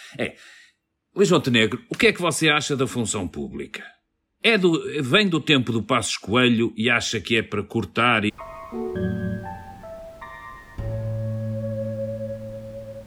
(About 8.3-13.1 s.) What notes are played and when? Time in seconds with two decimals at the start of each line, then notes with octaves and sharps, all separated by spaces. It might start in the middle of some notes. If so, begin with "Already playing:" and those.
8.38 E5 A#5 C6 C#6 D#6
8.72 A#3 F#4 A4
8.95 F2 A2 F#3 D5 G6 G#6
9.44 G5 A5
9.83 E5
10.21 A#5 C6 D6 A6 A#6
10.78 A2 C#5